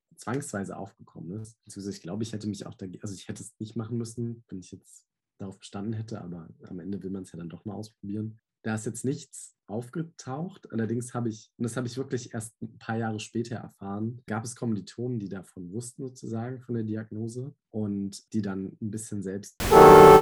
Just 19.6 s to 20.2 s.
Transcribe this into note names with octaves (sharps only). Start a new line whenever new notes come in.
G2 D#3 F#3 A#3 G4 A4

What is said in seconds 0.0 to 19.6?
zwangsweise aufgekommen ist. Ich glaube, ich hätte mich auch dagegen, also ich hätte es nicht machen müssen, wenn ich jetzt darauf bestanden hätte, aber am Ende will man es ja dann doch mal ausprobieren. Da ist jetzt nichts aufgetaucht. Allerdings habe ich, und das habe ich wirklich erst ein paar Jahre später erfahren, gab es Kommilitonen, die davon wussten sozusagen, von der Diagnose und die dann ein bisschen selbst